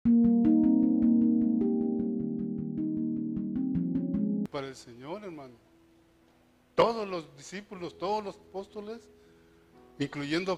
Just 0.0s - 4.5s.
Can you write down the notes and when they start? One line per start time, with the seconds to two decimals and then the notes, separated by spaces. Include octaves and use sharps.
0.05 A#3
0.24 G3
0.45 D#4
0.64 C4
0.83 C#4
1.02 A#3
1.22 D#4
1.42 G#3
1.61 G4
1.81 C#4
2.00 G3
2.20 D#3
2.39 G3
2.58 D#3
2.78 D#4
2.97 A#3
3.16 C#4
3.37 G3
3.56 C4
3.75 F3
3.95 C#4
4.14 G#3